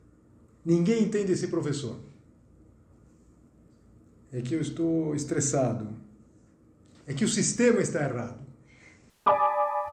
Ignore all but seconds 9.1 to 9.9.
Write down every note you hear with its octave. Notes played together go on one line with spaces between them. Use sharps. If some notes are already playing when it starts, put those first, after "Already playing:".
D5 G#5 A5 B5 D6 D#6